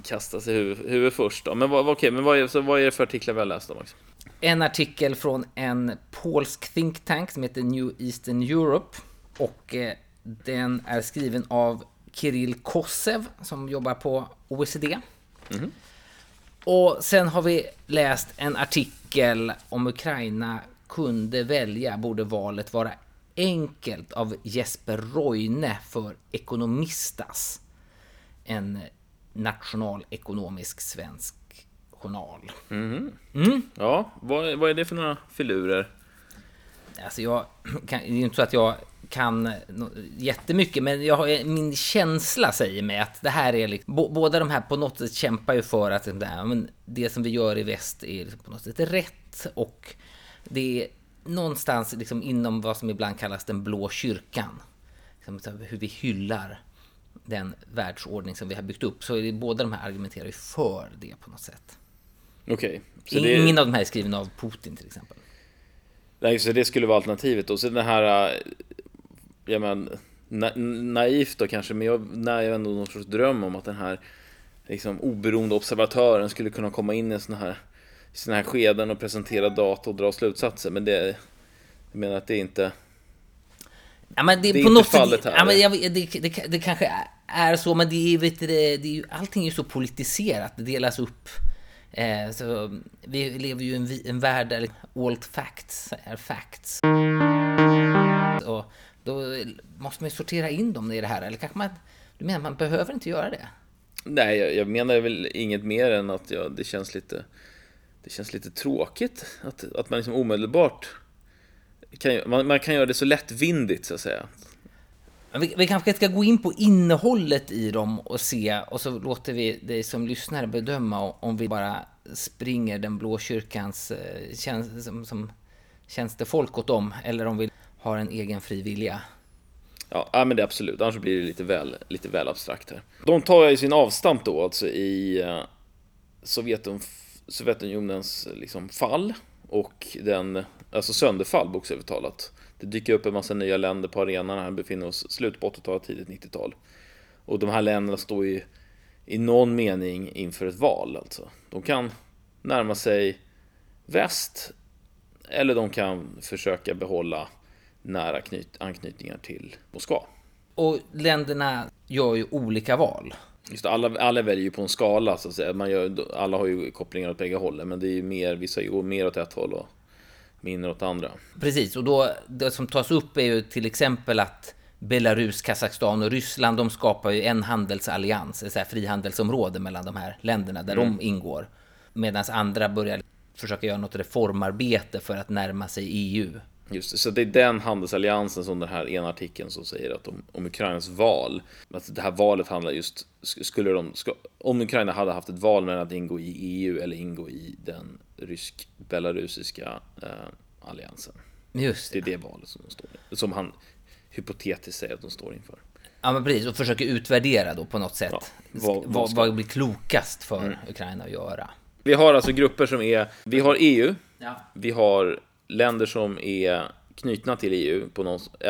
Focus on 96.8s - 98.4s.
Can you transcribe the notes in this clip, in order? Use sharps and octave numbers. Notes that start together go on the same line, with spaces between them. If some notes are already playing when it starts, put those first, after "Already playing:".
D#3
D4
D#3
G3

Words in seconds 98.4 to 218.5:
Och då måste man ju sortera in dem i det här. Eller kanske man... Du menar man behöver inte göra det? nej jag, jag menar väl inget mer än att jag, det känns lite, det känns lite tråkigt att, att man liksom omedelbart kan, man, man kan göra det så lättvindigt så att säga. Vi, vi kanske ska gå in på innehållet i dem och se och så låter vi dig som lyssnare bedöma om vi bara springer den blå kyrkans eh, tjänst, som, som tjänstefolk åt dem eller om vi har en egen fri vilja. Ja, ja, men det absolut. Annars blir det lite väl, lite väl abstrakt här. De tar ju sin avstamp då alltså i eh, Sovjetum, Sovjetunionens liksom fall och den, alltså sönderfall bokstavligt talat. Det dyker upp en massa nya länder på arenan här, befinner oss slut på 80-talet, tidigt 90-tal. Och de här länderna står ju i någon mening inför ett val alltså. De kan närma sig väst eller de kan försöka behålla nära anknytningar till Moskva. Och länderna gör ju olika val. Just alla, alla väljer ju på en skala så att säga. Man gör, alla har ju kopplingar åt bägge hållen, men det är ju mer, vissa går mer åt ett håll och mindre åt andra. Precis, och då det som tas upp är ju till exempel att Belarus, Kazakstan och Ryssland, de skapar ju en handelsallians, ett så här frihandelsområde mellan de här länderna där de ingår. Medan andra börjar försöka göra något reformarbete för att närma sig EU. Just det, så det är den handelsalliansen som den här ena artikeln som säger att om, om Ukrainas val, att det här valet handlar just, sk- skulle de, ska, om Ukraina hade haft ett val mellan att ingå i EU eller ingå i den rysk-belarusiska eh, alliansen. Just Det det. är det valet som de står som han hypotetiskt säger att de står inför. Ja, men precis. Och försöka utvärdera då på något sätt. Ja, vad- vad, vad vad, ska- blir klokast för Ukraina att göra? Vi har alltså grupper som är, vi har EU, Ja. vi har länder som är knutna till EU på någon,